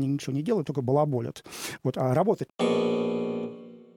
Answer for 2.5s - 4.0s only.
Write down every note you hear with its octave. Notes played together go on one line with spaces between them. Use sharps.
A#1 B2 C#6